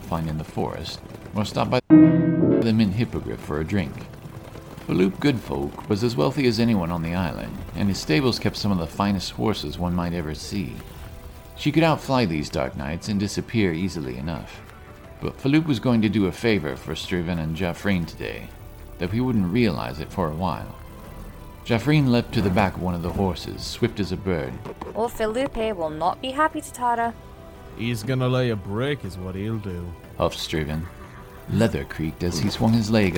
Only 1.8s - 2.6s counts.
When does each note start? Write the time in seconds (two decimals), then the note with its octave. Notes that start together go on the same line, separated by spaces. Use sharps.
1.90 F2 C3 E3 D#4
2.39 B2 G#3 C#4 E4 A4